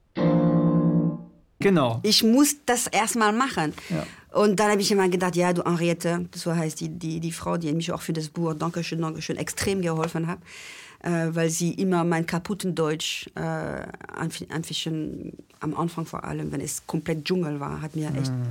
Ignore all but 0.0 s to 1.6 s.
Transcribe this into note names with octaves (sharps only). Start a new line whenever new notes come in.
E3 F3 A#3 C#4 D4 C5